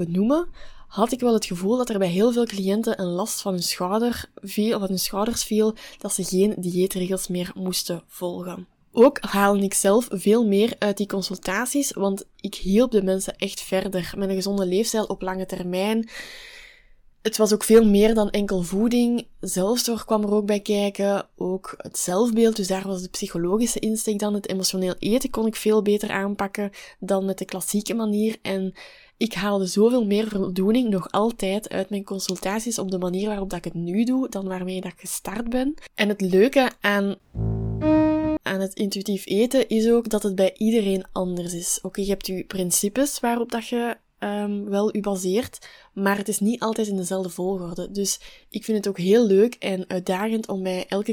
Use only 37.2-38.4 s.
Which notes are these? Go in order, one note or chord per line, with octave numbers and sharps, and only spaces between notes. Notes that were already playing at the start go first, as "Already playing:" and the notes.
A1
D#4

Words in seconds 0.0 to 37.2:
benoemen, had ik wel het gevoel dat er bij heel veel cliënten een last van hun schouder viel, van hun schouders viel, dat ze geen dieetregels meer moesten volgen. Ook haalde ik zelf veel meer uit die consultaties, want ik hielp de mensen echt verder met een gezonde leefstijl op lange termijn het was ook veel meer dan enkel voeding. Zelfzorg kwam er ook bij kijken. Ook het zelfbeeld. Dus daar was de psychologische insteek dan. Het emotioneel eten kon ik veel beter aanpakken dan met de klassieke manier. En ik haalde zoveel meer voldoening nog altijd uit mijn consultaties op de manier waarop dat ik het nu doe dan waarmee dat ik gestart ben. En het leuke aan,